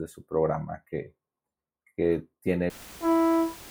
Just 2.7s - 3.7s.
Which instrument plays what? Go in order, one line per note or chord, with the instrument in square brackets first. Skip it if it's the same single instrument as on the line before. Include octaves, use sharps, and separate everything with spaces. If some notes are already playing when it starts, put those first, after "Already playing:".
[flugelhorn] E4